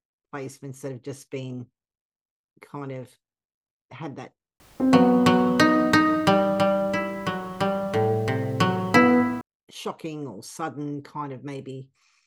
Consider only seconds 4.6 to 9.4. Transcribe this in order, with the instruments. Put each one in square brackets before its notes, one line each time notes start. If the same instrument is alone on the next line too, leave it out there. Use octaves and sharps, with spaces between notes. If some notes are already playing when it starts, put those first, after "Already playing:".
[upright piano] C4
[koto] F#3 [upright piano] B3
[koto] F#3
D#4
D#4
G3
G3
E4
F#3
G3
A2
C3
F#3
[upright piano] B3 [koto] E4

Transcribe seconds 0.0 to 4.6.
placements that have just been kind of had that